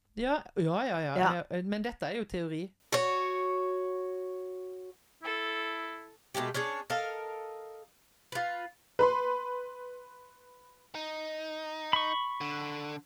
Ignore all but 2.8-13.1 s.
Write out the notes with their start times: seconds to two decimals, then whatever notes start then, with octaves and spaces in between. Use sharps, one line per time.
2.92 F#4 C#5
5.23 E4 A4
6.34 B2 G#3 A3 G4
6.54 C#4 D4 G#4 C#5
6.90 A4 A#4 D#5 F5
8.32 F4 B4
8.99 B4 B5 C6
10.95 D#4
11.93 B5 C#6
12.41 D3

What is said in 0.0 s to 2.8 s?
ja, ja, ja, ja, Ja. ja. Men dette er jo teori.